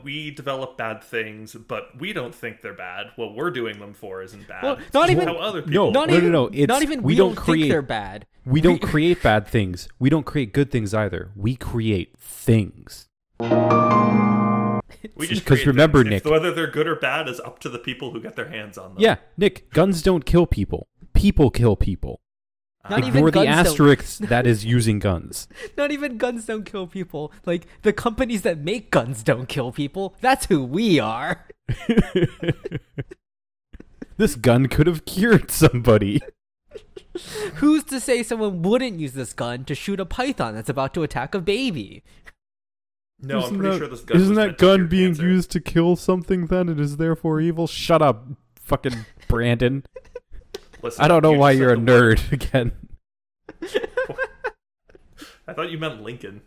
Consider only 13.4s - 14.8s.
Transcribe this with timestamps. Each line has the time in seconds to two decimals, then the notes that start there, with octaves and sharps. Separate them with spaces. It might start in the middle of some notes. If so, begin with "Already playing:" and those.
Already playing: A#2
13.51 A#2 D#5
13.70 A#2 D6
13.91 G#3 C6
14.11 G#3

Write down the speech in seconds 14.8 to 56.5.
We just 'Cause create remember, things. If Nick- whether they're good or bad is up to the people who get their hands on them. Yeah, Nick, guns don't kill people. People kill people. Not even Ignore the guns don't- that is using guns. Not even guns don't kill people. Like the companies that make guns don't kill people. That's who we are. this gun could have cured somebody. Who's to say someone wouldn't use this gun to shoot a python that's about to attack a baby? No, I'm Isn't pretty that- sure this gun Isn't was that meant to gun cure being cancer. used to kill something then? It is therefore evil? Shut up, fucking Brandon. Listen, I don't know you why you're a said word. nerd again. I thought you meant Lincoln.